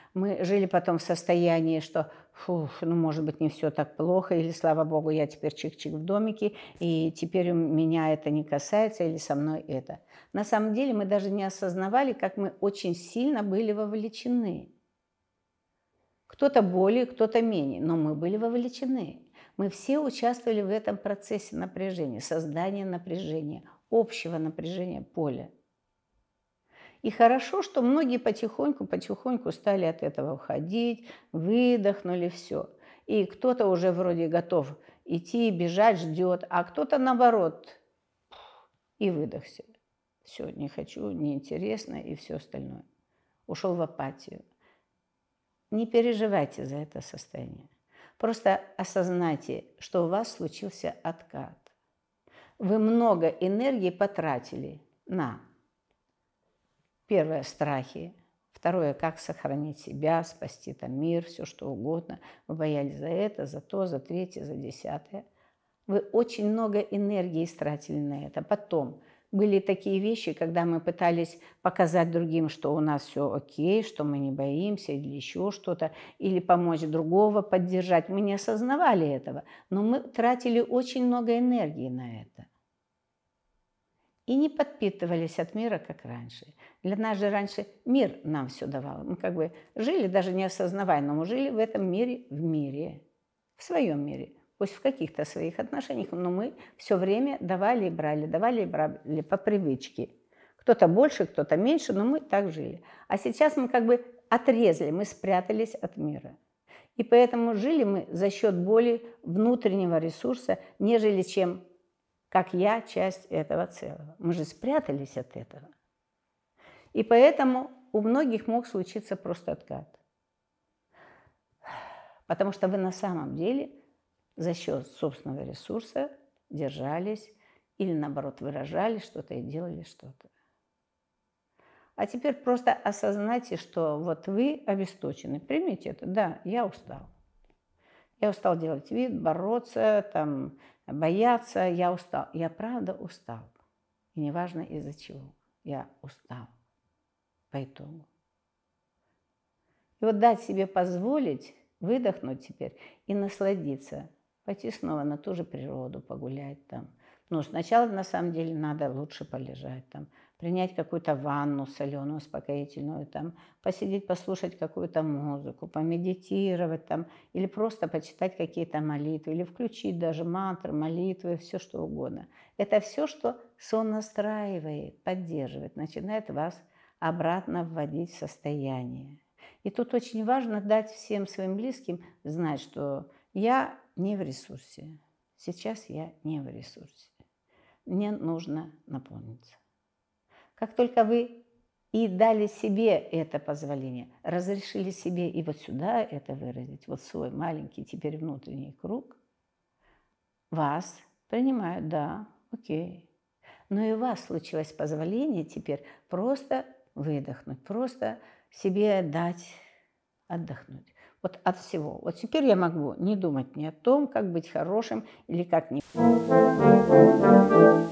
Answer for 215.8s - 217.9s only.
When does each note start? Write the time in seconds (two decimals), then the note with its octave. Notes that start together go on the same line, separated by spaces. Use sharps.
215.95 A2 E3 A#3 E4
216.26 E3 A3 C4
216.56 D2 D3 G3 A#3
216.87 D3 F3 A3 C4 E4
217.18 D2 D3 G3 A#3
217.48 E3 A3 D4 G4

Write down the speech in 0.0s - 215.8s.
Мы жили потом в состоянии, что, фух, ну, может быть, не все так плохо, или, слава богу, я теперь чик-чик в домике, и теперь меня это не касается, или со мной это. На самом деле мы даже не осознавали, как мы очень сильно были вовлечены. Кто-то более, кто-то менее, но мы были вовлечены. Мы все участвовали в этом процессе напряжения, создания напряжения, общего напряжения поля. И хорошо, что многие потихоньку-потихоньку стали от этого уходить, выдохнули все. И кто-то уже вроде готов идти, бежать, ждет, а кто-то наоборот и выдохся. Все, не хочу, неинтересно и все остальное. Ушел в апатию. Не переживайте за это состояние. Просто осознайте, что у вас случился откат. Вы много энергии потратили на первое– страхи, второе– как сохранить себя, спасти там мир, все что угодно. Вы боялись за это, за то, за третье, за десятое. Вы очень много энергии истратили на это. Потом– были такие вещи, когда мы пытались показать другим, что у нас все окей, что мы не боимся или еще что-то, или помочь другого поддержать. Мы не осознавали этого, но мы тратили очень много энергии на это. И не подпитывались от мира, как раньше. Для нас же раньше мир нам все давал. Мы как бы жили, даже не осознавая, но мы жили в этом мире, в мире, в своем мире пусть в каких-то своих отношениях, но мы все время давали и брали, давали и брали по привычке. Кто-то больше, кто-то меньше, но мы так жили. А сейчас мы как бы отрезали, мы спрятались от мира. И поэтому жили мы за счет более внутреннего ресурса, нежели чем как я часть этого целого. Мы же спрятались от этого. И поэтому у многих мог случиться просто откат. Потому что вы на самом деле за счет собственного ресурса держались или наоборот выражали что-то и делали что-то. А теперь просто осознайте, что вот вы обесточены. Примите это. Да, я устал. Я устал делать вид, бороться, там, бояться. Я устал. Я правда устал. И неважно из-за чего. Я устал по итогу. И вот дать себе позволить выдохнуть теперь и насладиться пойти снова на ту же природу погулять там. Ну, сначала, на самом деле, надо лучше полежать там, принять какую-то ванну соленую, успокоительную, там, посидеть, послушать какую-то музыку, помедитировать там, или просто почитать какие-то молитвы, или включить даже мантры, молитвы, все что угодно. Это все, что сон настраивает, поддерживает, начинает вас обратно вводить в состояние. И тут очень важно дать всем своим близким знать, что я не в ресурсе. Сейчас я не в ресурсе. Мне нужно наполниться. Как только вы и дали себе это позволение, разрешили себе и вот сюда это выразить, вот свой маленький теперь внутренний круг, вас принимают, да, окей. Но и у вас случилось позволение теперь просто выдохнуть, просто себе дать отдохнуть. Вот от всего. Вот теперь я могу не думать ни о том, как быть хорошим или как не